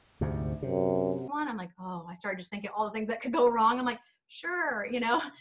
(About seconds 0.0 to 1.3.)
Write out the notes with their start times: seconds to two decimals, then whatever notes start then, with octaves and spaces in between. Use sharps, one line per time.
0.21 D2 G#2 C3
0.62 F#2 C3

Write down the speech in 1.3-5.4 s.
one?" I'm like, "Oh," I started just thinking all the things that could go wrong. I'm like, "Sure," you know.